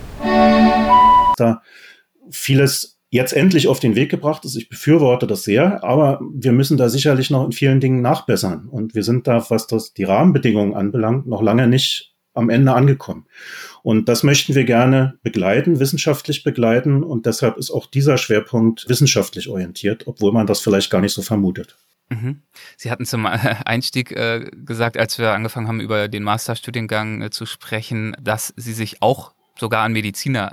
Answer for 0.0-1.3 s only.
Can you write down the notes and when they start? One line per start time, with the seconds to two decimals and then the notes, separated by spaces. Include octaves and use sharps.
0.20 A3 D4 F#4
0.90 B5